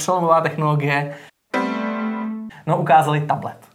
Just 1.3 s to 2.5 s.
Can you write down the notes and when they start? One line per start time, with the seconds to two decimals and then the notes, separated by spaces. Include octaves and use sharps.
1.54 G3 A3 B3 C4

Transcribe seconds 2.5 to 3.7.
No ukázali tablet.